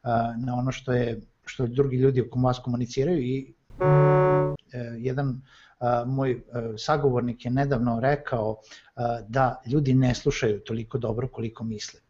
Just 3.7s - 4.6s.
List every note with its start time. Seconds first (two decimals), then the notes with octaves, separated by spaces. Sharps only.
3.81 D3 F#3